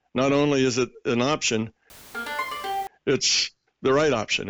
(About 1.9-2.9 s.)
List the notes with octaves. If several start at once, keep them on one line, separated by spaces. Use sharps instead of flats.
A#3
D4
C6
D5
G4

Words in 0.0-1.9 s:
Not only is it an option,